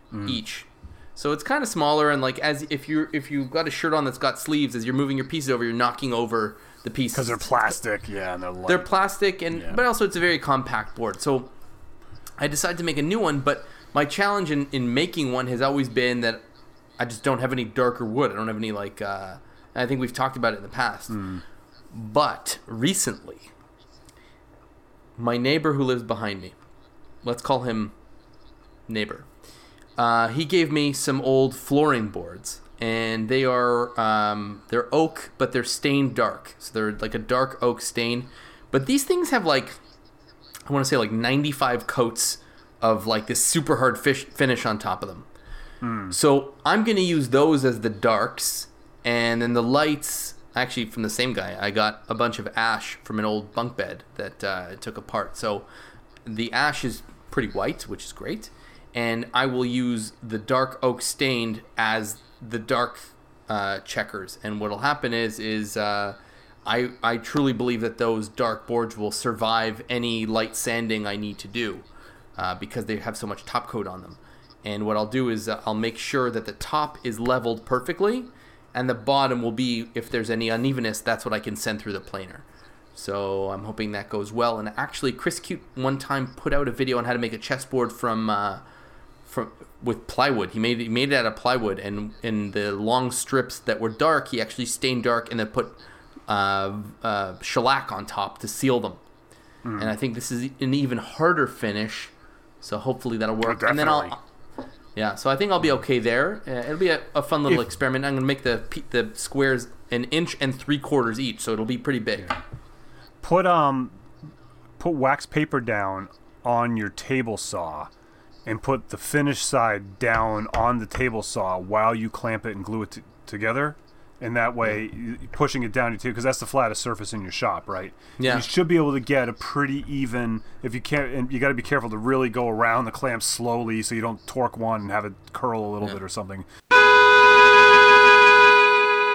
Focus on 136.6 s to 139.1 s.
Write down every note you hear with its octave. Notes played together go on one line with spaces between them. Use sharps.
G#4 B4